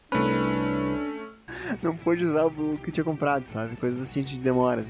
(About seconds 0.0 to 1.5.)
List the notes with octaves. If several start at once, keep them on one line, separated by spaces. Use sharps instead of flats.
C2 A3 C#4 D4 B4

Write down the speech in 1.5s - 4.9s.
não pôde usar o que tinha comprado, sabe? Coisas assim de demoras.